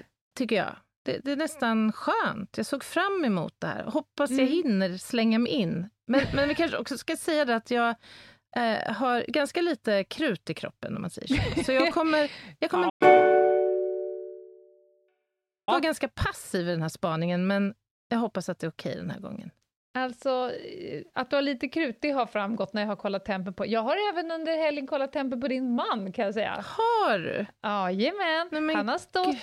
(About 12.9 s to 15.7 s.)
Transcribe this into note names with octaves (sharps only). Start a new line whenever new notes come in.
F#4 A4 D5 F#5